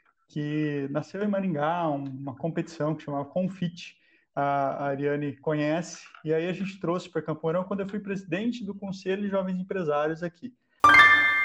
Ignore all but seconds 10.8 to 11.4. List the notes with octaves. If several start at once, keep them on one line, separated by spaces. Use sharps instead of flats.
D6
G6
C7
A6